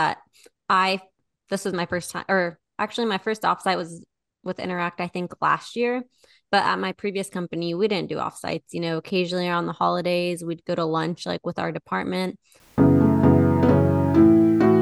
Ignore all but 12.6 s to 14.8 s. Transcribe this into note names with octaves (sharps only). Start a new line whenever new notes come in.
F#2 C#3 E3 B3
A3
F#2 C#3 E3 B3
B3
F#2 C#3 E3 C#4
A2 E3 E4
A2 E3 F#4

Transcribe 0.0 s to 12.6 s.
That I, this was my first time, or actually my first offsite was with Interact, I think last year. But at my previous company, we didn't do offsites. You know, occasionally around the holidays, we'd go to lunch like with our department,